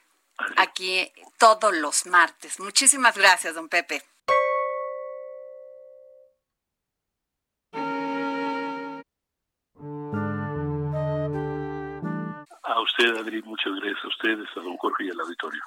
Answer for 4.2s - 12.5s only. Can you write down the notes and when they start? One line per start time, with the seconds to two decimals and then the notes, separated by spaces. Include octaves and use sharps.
4.28 C5 D5 C#6 B6
7.74 C#4 A#4
9.79 D3
10.13 G#2 G#3 D4 F6
10.56 E2
10.92 D#5
11.33 C#2 G4
12.02 E3 G3 A3 D4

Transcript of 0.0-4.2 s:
aquí todos los martes. Muchísimas gracias, don Pepe.